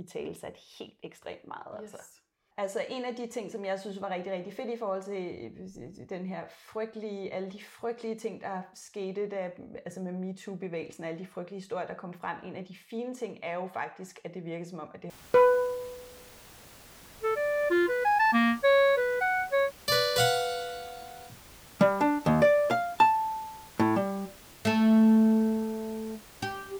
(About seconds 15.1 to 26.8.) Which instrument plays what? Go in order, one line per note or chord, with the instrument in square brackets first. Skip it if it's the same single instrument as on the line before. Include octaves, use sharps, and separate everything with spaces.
[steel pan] B4
[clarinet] A4
D5
F4
B4
G#5
A5
A#3
C#5
B4
F#5
C#5
[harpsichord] B4 D5
B4 F5 F#5
[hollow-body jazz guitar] G3
D4
D#2
D5
F5
A5
A2
G3
[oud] A3 A4
G4